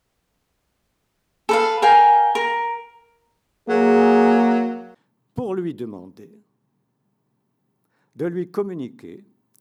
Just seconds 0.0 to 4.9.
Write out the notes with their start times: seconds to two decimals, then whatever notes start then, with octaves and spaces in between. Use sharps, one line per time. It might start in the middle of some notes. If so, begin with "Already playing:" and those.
1.49 A4 B4 F5
1.82 A#4 F5 G5 G#5
2.35 A#4
3.69 F#3 A#3 G#4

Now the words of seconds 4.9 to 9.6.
pour lui demander de lui communiquer